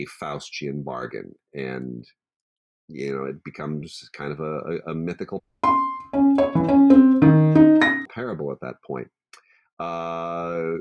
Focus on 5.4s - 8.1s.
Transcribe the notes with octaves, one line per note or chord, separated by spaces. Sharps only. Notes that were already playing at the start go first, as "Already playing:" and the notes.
C6
C#4
C#5
E3
C#4
C4
D#3
D#4
A#6